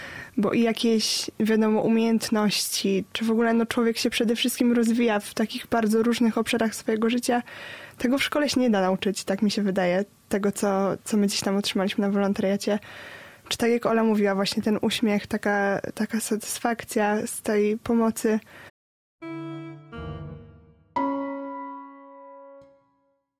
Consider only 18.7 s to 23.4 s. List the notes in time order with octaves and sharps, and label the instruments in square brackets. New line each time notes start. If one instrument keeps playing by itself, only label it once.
[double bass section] D3 [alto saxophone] E4
[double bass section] G1 D#2 E3 [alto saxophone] A#3
[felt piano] C#4 B5